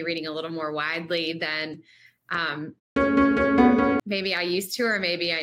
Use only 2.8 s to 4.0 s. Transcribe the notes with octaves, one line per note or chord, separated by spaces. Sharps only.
C#4
C#4
C#4
B3
C#4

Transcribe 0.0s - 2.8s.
reading a little more widely than um,